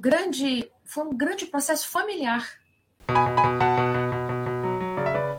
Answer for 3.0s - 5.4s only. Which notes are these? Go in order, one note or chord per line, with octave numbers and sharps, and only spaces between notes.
B2
G#5 B5
B2
G#5 B5
B2
B2 F#5 A5
B2
B2
B2
B2
B2
F#3
F#3
C#3 D5
E5
C#3 B4 D5